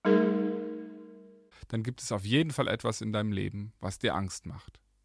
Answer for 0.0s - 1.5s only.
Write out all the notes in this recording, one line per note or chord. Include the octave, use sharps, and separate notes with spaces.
G3 A3 D#4 G#4 A#4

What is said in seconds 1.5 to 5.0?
dann gibt es auf jeden Fall etwas in deinem Leben, was dir Angst macht.